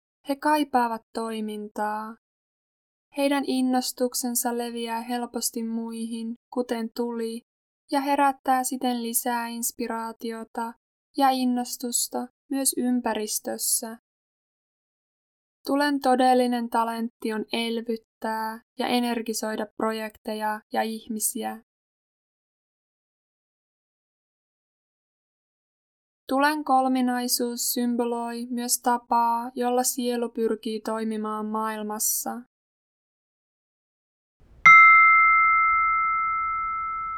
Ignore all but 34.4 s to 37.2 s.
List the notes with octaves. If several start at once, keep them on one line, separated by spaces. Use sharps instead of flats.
E6 C7